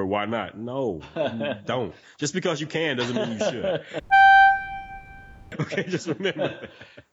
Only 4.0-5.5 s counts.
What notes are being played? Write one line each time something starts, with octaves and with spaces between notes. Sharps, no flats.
G5